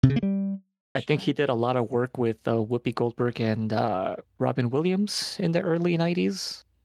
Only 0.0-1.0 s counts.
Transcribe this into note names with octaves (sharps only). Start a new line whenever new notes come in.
C3
C#3
A#3
G3